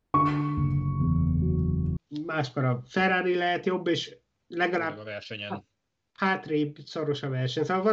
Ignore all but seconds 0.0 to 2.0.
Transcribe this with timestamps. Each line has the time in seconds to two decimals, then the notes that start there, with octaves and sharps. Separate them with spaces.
0.14 D3 C#6
0.56 F#1
1.00 E2
1.42 F#3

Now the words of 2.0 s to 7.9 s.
máskor a Ferrari lehet jobb, és legalább a versenyen. hátrébb szoros a verseny. Szóval